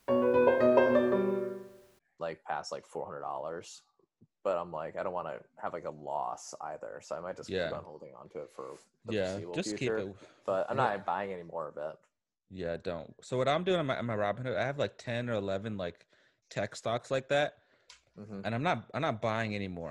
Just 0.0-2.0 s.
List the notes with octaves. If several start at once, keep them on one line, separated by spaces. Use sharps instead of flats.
B2 C#5
B4
E2 B4
C5
B2 D#5
C5
B2
D5
G3 D5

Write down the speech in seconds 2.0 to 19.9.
like past like four hundred dollars. But I'm like, I don't want to have like a loss either, so I might just Yeah. keep on holding on to it for the Yeah. Just future. keep it. But I'm Yeah. not buying any more of it. Yeah, don't. So what I'm doing on my, on my Robinhood, I have like 10 or 11 like tech stocks like that. hmm and I'm not I'm not buying anymore.